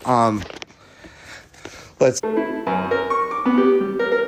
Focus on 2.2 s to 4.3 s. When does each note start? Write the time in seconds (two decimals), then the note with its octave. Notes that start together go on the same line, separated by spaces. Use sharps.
2.23 A3
2.37 E4
2.67 F#2
2.91 A#4
3.10 C#6
3.31 D6
3.45 B3
3.58 G4
3.80 G3
3.99 A#4
4.12 A#4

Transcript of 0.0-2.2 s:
Um let's